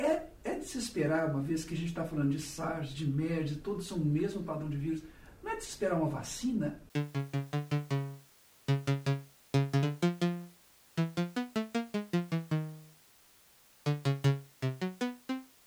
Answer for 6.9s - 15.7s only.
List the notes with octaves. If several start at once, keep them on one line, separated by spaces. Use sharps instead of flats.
D3
C#3
C#3
D3
D3
C#3
C#3
C#3
C#3
C#3
C#3
D3
F3
F3
E3
F3
B3
A3
A#3
G#3
F3
E3
D#3
D3
C#3
C#3
C3
F#3
B3
C4